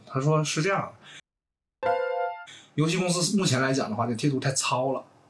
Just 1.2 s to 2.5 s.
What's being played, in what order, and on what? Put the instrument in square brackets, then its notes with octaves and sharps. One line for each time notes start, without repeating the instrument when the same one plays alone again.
[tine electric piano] B4 C5 [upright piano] F5 A5